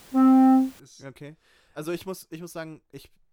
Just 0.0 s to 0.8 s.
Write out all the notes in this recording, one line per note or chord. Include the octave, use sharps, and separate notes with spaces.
C4